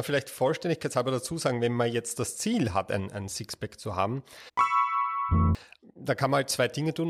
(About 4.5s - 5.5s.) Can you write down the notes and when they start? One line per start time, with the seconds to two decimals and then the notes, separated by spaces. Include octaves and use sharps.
4.57 B5 C#6 E6
5.31 F2 E3 A3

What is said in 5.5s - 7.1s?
da kann man halt zwei Dinge tun.